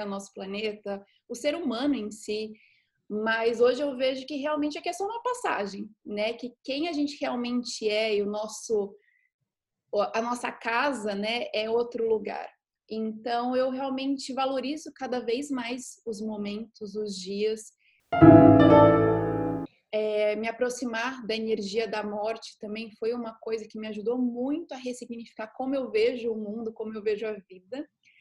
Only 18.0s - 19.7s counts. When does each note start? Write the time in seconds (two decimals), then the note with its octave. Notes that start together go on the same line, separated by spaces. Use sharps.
18.12 F5
18.21 A1 G#2 E3 E5
18.60 D5
18.70 A4